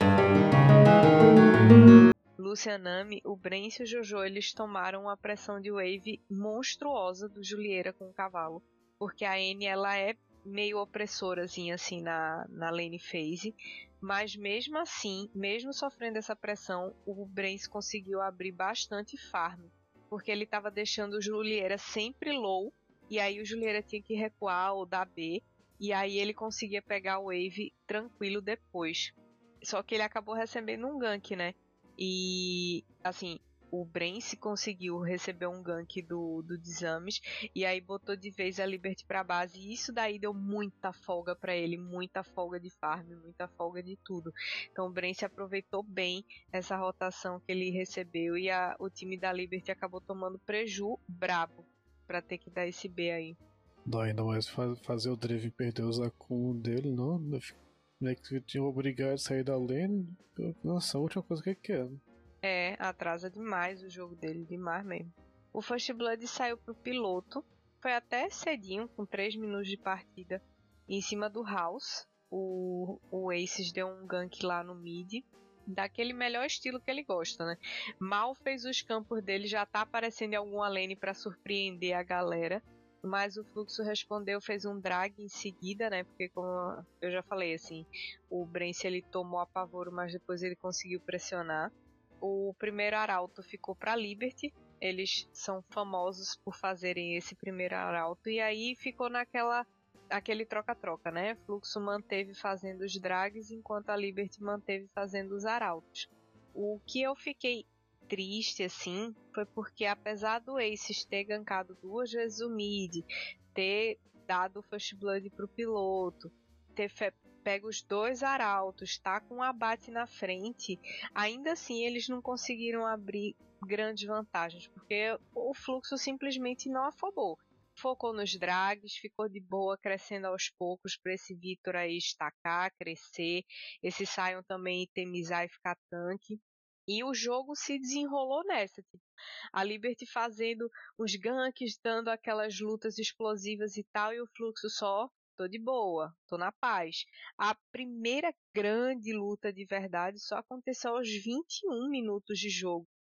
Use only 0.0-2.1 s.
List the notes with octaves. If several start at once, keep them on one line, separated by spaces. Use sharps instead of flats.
G2
G3
D#3
C#3
G#3
E3
D#3
A3
F#3
A2
A#3
F#3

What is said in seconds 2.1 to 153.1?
Lucia Nami, o Brence e o Jojo eles tomaram uma pressão de wave monstruosa do Julieira com o cavalo. Porque a N ela é meio opressorazinha assim na, na lane phase. Mas mesmo assim, mesmo sofrendo essa pressão, o Brence conseguiu abrir bastante farm. Porque ele estava deixando o Julieira sempre low. E aí o Julieira tinha que recuar ou dar B. E aí ele conseguia pegar o wave tranquilo depois. Só que ele acabou recebendo um gank, né? E assim, o Brence conseguiu receber um gank do, do Dizames e aí botou de vez a Liberty pra base. E isso daí deu muita folga para ele, muita folga de farm, muita folga de tudo. Então o Brence aproveitou bem essa rotação que ele recebeu e a, o time da Liberty acabou tomando preju brabo pra ter que dar esse B aí. Dá ainda mais fa- fazer o Draven perder os acúmulos dele, não. Meio que tinha obrigado a sair da lane. Nossa, a última coisa que ele quer. É, atrasa demais o jogo dele, demais mesmo. O First Blood saiu pro piloto. Foi até cedinho, com 3 minutos de partida, em cima do House. O, o Aces deu um gank lá no mid. Daquele melhor estilo que ele gosta, né? Mal fez os campos dele, já tá aparecendo em alguma lane pra surpreender a galera. Mas o Fluxo respondeu, fez um drag em seguida, né? Porque como eu já falei, assim, o Brence ele tomou apavoro, mas depois ele conseguiu pressionar. O primeiro arauto ficou para Liberty. Eles são famosos por fazerem esse primeiro arauto e aí ficou naquela aquele troca-troca, né? Fluxo manteve fazendo os drags enquanto a Liberty manteve fazendo os arautos. O que eu fiquei triste assim foi porque apesar do Aces ter gankado duas vezes o mid, ter dado o First Blood pro piloto, ter pego os dois arautos, tá com um abate na frente, ainda assim eles não conseguiram abrir grandes vantagens, porque o fluxo simplesmente não afobou. Focou nos drags, ficou de boa, crescendo aos poucos para esse Vitor aí estacar, crescer, esse Sion também itemizar e ficar tanque. E o jogo se desenrolou nessa, tipo, a Liberty fazendo os ganks, dando aquelas lutas explosivas e tal, e o fluxo só tô de boa, tô na paz. A primeira grande luta de verdade só aconteceu aos 21 minutos de jogo.